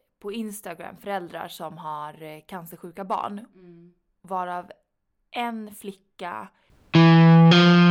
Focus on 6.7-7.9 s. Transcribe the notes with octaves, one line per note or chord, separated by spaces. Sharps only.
E3
F3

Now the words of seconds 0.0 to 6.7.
på Instagram föräldrar som har eh, cancersjuka barn. Varav en flicka